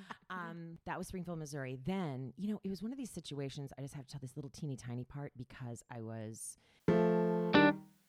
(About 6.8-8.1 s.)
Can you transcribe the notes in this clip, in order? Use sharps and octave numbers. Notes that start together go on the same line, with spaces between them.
F3 A3
D#3 G3 D4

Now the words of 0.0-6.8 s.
um, that was Springfield, Missouri. Then, you know, it was one of these situations. I just have to tell this little teeny tiny part because I was